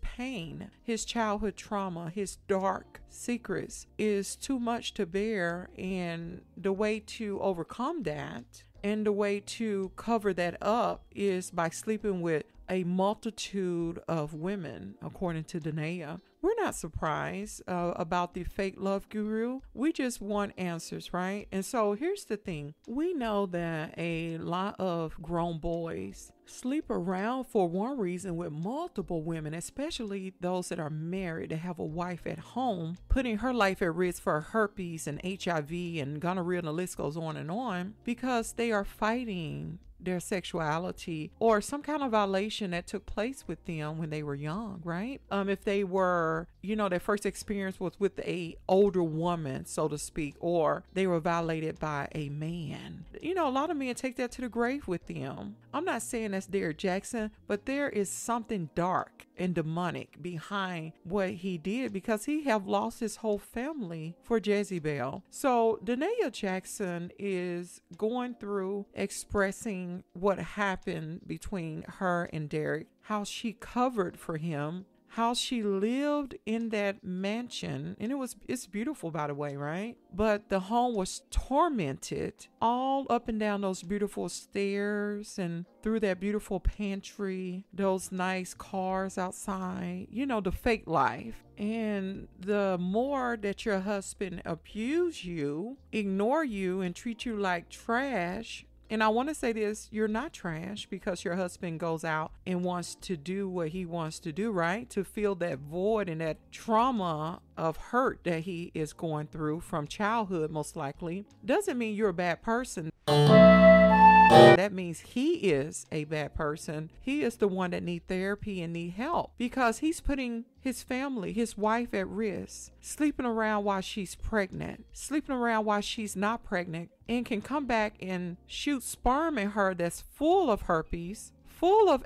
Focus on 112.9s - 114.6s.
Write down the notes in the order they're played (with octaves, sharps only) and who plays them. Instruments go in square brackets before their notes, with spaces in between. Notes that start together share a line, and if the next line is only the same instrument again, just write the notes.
[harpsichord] D3
[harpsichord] B1 [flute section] E5
[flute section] A5
[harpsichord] A#2 C#3 G3 [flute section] B4 D#5 G5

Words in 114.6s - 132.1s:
That means he is a bad person. He is the one that need therapy and need help because he's putting his family, his wife at risk, sleeping around while she's pregnant, sleeping around while she's not pregnant, and can come back and shoot sperm in her that's full of herpes, full of